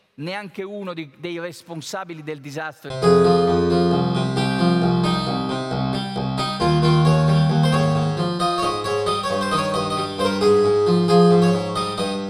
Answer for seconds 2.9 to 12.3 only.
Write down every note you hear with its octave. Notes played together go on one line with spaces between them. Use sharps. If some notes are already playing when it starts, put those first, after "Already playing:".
Already playing: C3
F2 G#4
F3
F2
F3
C2
C3
C2 G4
F3
C2
G3 D#4
C2
C3
C2
G3
C2
G3 D#4
D#2 F4
D#3 F4
D#2 C#5
G3
D#2
C5
G#2 C#5
G#2
F3
F3 D#5
C#5
G#2 D#5
G#2 C#5
G3 D#5
C#5
G2
C5
D#3 D#5
C#5
G2 D#5
D#5
G3
G2 C5
A#4
G#2 G#4
G#2
F3
F3 G#4
G#2
C#5
G#2
G3 D#5
G2 D#5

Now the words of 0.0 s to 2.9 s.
neanche uno di, dei responsabili del disastro